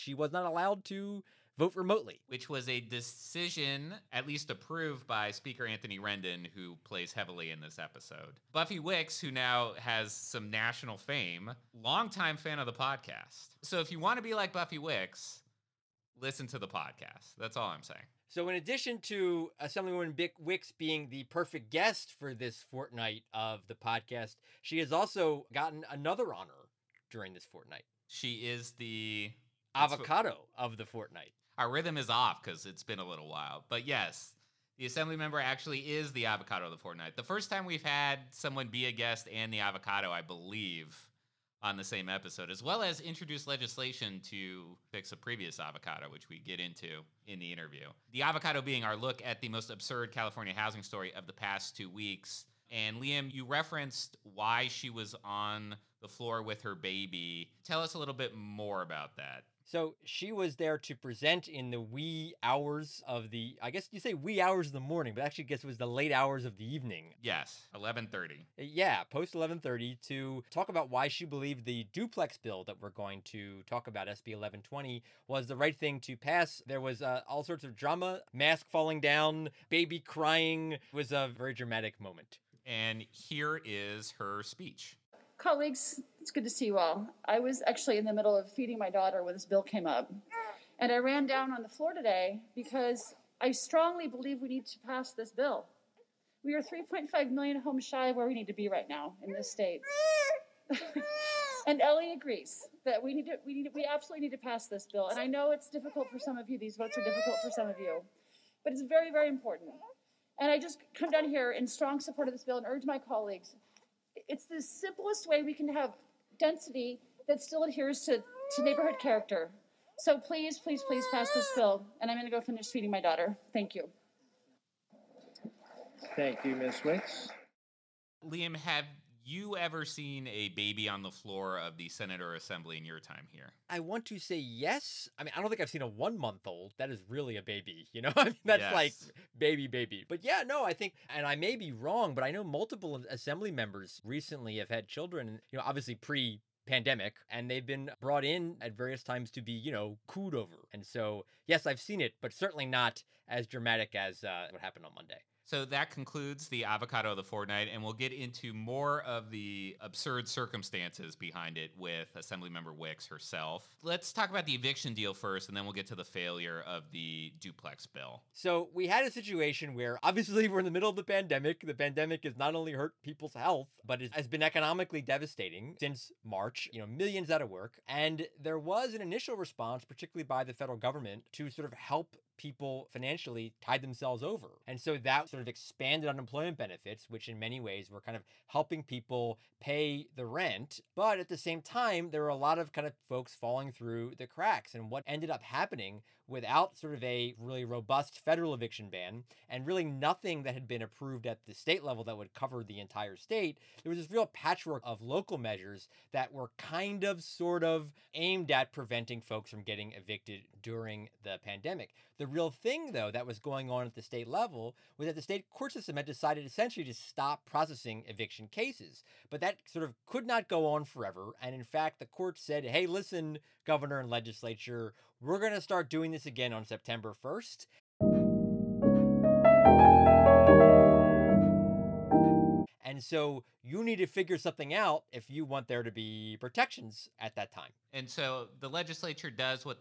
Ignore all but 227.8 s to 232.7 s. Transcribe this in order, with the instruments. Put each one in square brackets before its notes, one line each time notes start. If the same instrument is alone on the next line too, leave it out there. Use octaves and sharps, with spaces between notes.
[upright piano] A#1 G#2 E3 G3 A#3 D#5
C#2 C#3 G#3 B3 D#4 C#5
D#5
E5
E1 E2 B2 G5
G#5
G5
E5
C#5
D#2 D#3 G3 A#3 C#5
E5
D#5
G1 G2 E3 E5
G2 E3 G3 A#3 D#4 G5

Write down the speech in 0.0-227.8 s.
she was not allowed to vote remotely. Which was a decision, at least approved by Speaker Anthony Rendon, who plays heavily in this episode. Buffy Wicks, who now has some national fame, longtime fan of the podcast. So if you want to be like Buffy Wicks, listen to the podcast. That's all I'm saying. So, in addition to uh, Assemblywoman Bick Wicks being the perfect guest for this fortnight of the podcast, she has also gotten another honor during this fortnight. She is the avocado what, of the fortnight our rhythm is off because it's been a little while. But yes, the assembly member actually is the avocado of the fortnight. The first time we've had someone be a guest and the avocado, I believe, on the same episode, as well as introduce legislation to fix a previous avocado, which we get into in the interview. The avocado being our look at the most absurd California housing story of the past two weeks. And Liam, you referenced why she was on the floor with her baby. Tell us a little bit more about that. So she was there to present in the wee hours of the I guess you say wee hours of the morning, but actually I guess it was the late hours of the evening. Yes, 11:30. Uh, yeah, post 11:30 to talk about why she believed the duplex bill that we're going to talk about SB 1120 was the right thing to pass. There was uh, all sorts of drama, mask falling down, baby crying. It was a very dramatic moment. And here is her speech colleagues, it's good to see you all. I was actually in the middle of feeding my daughter when this bill came up. And I ran down on the floor today because I strongly believe we need to pass this bill. We are 3.5 million homes shy of where we need to be right now in this state. and Ellie agrees that we need to, we need to, we absolutely need to pass this bill. And I know it's difficult for some of you. These votes are difficult for some of you, but it's very, very important. And I just come down here in strong support of this bill and urge my colleagues it's the simplest way we can have density that still adheres to, to neighborhood character. So please, please, please pass this bill. And I'm going to go finish feeding my daughter. Thank you. Thank you, Ms. Wicks. Liam, have you ever seen a baby on the floor of the Senate or Assembly in your time here? I want to say yes. I mean, I don't think I've seen a one month old. That is really a baby, you know? I mean, that's yes. like baby, baby. But yeah, no, I think, and I may be wrong, but I know multiple Assembly members recently have had children, you know, obviously pre pandemic and they've been brought in at various times to be you know cooed over and so yes i've seen it but certainly not as dramatic as uh, what happened on monday So that concludes the avocado of the fortnight, and we'll get into more of the absurd circumstances behind it with Assemblymember Wicks herself. Let's talk about the eviction deal first, and then we'll get to the failure of the duplex bill. So we had a situation where obviously we're in the middle of the pandemic. The pandemic has not only hurt people's health, but it has been economically devastating since March. You know, millions out of work. And there was an initial response, particularly by the federal government, to sort of help people financially tied themselves over. And so that sort of expanded unemployment benefits, which in many ways were kind of helping people pay the rent. But at the same time, there were a lot of kind of folks falling through the cracks. And what ended up happening without sort of a really robust federal eviction ban and really nothing that had been approved at the state level that would cover the entire state, there was this real patchwork of local measures that were kind of sort of aimed at preventing folks from getting evicted during the pandemic. The real thing, though, that was going on at the state level was that the state court system had decided essentially to stop processing eviction cases. But that sort of could not go on forever. And in fact, the court said, hey, listen, governor and legislature, we're going to start doing this again on September 1st.